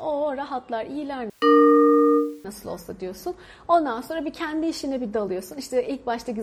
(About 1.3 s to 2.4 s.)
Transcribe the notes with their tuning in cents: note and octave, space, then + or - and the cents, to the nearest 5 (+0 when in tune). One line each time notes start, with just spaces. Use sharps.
D4 +0 A#4 +0 D#6 -40